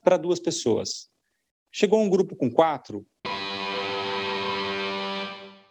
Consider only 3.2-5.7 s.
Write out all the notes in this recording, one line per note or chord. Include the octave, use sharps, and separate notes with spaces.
G3 B4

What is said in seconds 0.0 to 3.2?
para duas pessoas. Chegou um grupo com quatro,